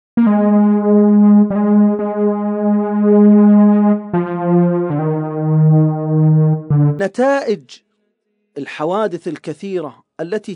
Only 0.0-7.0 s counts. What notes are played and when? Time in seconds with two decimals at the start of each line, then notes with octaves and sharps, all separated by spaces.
0.17 A#3
0.27 G#3
1.50 G3
1.55 G#3
1.99 G#3
4.14 F3
4.90 D3
4.99 D#3
6.70 D3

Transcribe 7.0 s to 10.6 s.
نتائج الحوادث الكثيرة التي